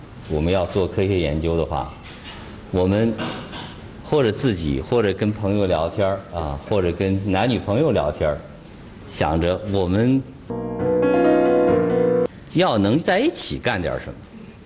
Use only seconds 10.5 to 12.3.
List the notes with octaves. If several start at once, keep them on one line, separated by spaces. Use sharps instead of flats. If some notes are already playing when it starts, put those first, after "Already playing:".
Already playing: B1 B2 A#3
B1 B2 B3
C#4
F4
D#4
B3
A#1 A#2 A#3
B3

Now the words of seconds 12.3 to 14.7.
要能在一起干点什么。